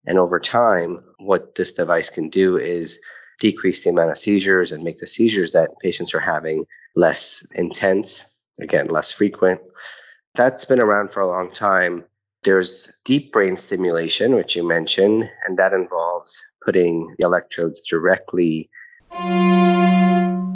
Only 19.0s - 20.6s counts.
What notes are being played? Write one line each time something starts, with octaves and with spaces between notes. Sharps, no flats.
F#3 F4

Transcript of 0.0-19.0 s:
And over time, what this device can do is decrease the amount of seizures and make the seizures that patients are having less intense, again, less frequent. That's been around for a long time. There's deep brain stimulation, which you mentioned, and that involves putting the electrodes directly